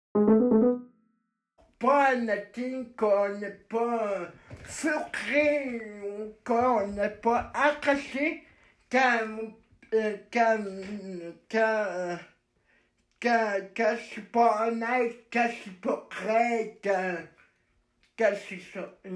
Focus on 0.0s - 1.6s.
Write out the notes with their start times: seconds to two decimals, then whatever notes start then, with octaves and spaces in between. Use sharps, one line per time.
0.15 G#3
0.28 A3
0.39 B3
0.51 A3
0.61 B3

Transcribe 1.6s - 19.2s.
pas natin, qu'on n'est pas furqué, ou qu'on n'est pas accroché, quand, euh, quand, quand, quand, quand je suis pas honnête, quand je suis pas prêt, quand, quand je